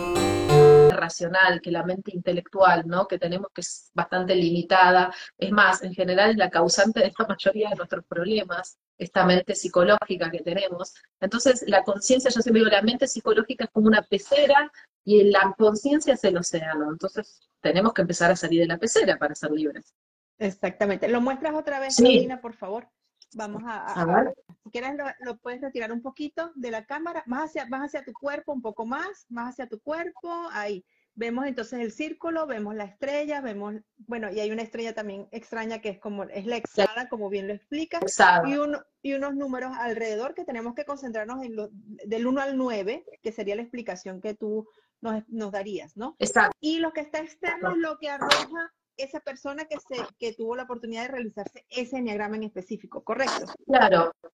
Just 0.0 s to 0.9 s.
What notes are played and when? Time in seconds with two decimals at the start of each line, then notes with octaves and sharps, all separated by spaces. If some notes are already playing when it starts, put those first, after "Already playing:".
Already playing: F3
0.15 G2 G4
0.49 D3 F4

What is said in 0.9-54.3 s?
racional, que la mente intelectual, ¿no? Que tenemos que es bastante limitada. Es más, en general es la causante de la mayoría de nuestros problemas. esta mente psicológica que tenemos. Entonces, la conciencia, yo siempre digo, la mente psicológica es como una pecera y la conciencia es el océano. Entonces, tenemos que empezar a salir de la pecera para ser libres. Exactamente. ¿Lo muestras otra vez, sí. por favor? Vamos a, ver. Si quieres, lo, puedes retirar un poquito de la cámara, más hacia, más hacia tu cuerpo, un poco más, más hacia tu cuerpo, ahí. Vemos entonces el círculo, vemos la estrella, vemos, bueno, y hay una estrella también extraña que es como, es la hexada, como bien lo explica, y, y unos números alrededor que tenemos que concentrarnos en lo, del 1 al 9, que sería la explicación que tú nos, nos darías, ¿no? Exacto. Y lo que está externo es lo que arroja esa persona que, se, que tuvo la oportunidad de realizarse ese enneagrama en específico, ¿correcto? Claro,